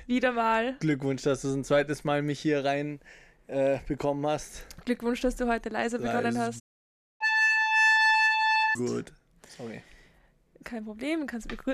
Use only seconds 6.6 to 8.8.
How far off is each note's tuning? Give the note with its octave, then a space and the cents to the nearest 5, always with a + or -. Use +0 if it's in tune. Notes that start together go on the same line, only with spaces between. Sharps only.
A5 -5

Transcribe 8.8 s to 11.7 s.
Gut. Sorry. Kein Problem, kannst du